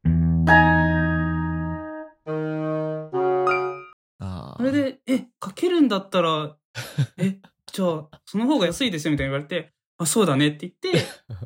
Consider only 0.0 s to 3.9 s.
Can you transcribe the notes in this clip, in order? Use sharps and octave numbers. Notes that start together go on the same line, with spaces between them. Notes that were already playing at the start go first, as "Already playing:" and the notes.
E2
D#4 G#5 A#5
D#3
C#3 F#4
D#6 F6 D7